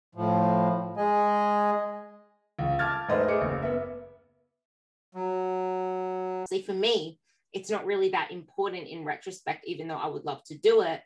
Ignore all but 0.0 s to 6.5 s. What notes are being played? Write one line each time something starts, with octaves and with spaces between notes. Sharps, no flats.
A2 F3
G#3 G#4 D#5 G#5
C#2
A5 D6 F6 G#6 A6
G#2 A3 B4 C5 D#5
A3 G#4 D6 C#7
F#1
B3 E5
F#3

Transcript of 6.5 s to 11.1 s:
See, for me, it's not really that important in retrospect, even though I would love to do it